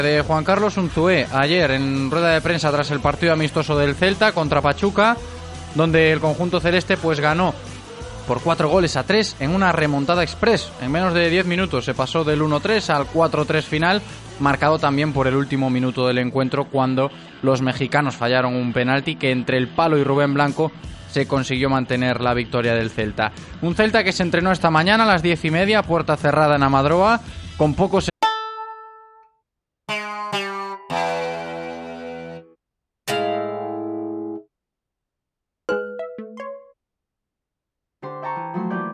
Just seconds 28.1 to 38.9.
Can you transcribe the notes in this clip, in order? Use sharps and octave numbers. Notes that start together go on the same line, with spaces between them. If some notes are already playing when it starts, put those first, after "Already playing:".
A4
G#3
G3
E2
A2 G#3 E4 F5
G#3 G#4 B4 F#6
E5
A3
C#5 C6
D3 G4 C5 C6
E5 G5 A5 A#5 C#6
E3
F3 F#3 A3 C6
E3 A#3 G4 D5 G6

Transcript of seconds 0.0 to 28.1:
de Juan Carlos Unzué ayer en rueda de prensa tras el partido amistoso del Celta contra Pachuca, donde el conjunto celeste pues ganó por cuatro goles a tres en una remontada express. En menos de 10 minutos se pasó del 1-3 al 4-3 final, marcado también por el último minuto del encuentro cuando los mexicanos fallaron un penalti que entre el palo y Rubén Blanco se consiguió mantener la victoria del Celta. Un Celta que se entrenó esta mañana a las diez y media, puerta cerrada en Amadroa, con pocos